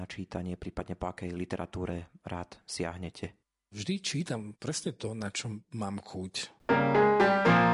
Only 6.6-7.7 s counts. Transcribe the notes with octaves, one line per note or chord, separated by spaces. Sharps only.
C#3 G3 A#3 A#4
G#3 G#4
G3 G4
A#2 F3 A#3 A#4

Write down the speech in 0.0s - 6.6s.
čítanie, prípadne po akej literatúre rád siahnete? Vždy čítam presne to, na čo mám chuť.